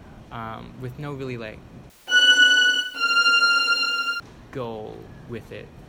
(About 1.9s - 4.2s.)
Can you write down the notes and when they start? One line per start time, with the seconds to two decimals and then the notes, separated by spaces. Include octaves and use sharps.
2.12 F#6
2.98 F6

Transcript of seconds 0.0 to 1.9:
um, with no really like